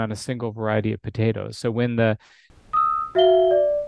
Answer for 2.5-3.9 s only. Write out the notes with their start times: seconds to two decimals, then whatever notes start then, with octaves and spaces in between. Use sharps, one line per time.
2.73 D#6 E6
3.15 F#4 E5 F5 G7
3.51 D5